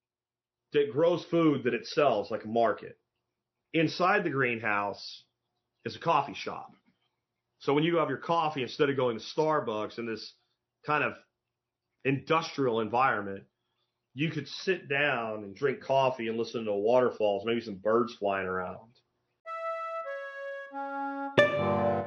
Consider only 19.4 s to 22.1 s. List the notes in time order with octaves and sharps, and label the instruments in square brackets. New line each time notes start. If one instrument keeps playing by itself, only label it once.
[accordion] E5
C#5
C#4
[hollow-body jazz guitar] D5
[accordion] G2 A#2 D3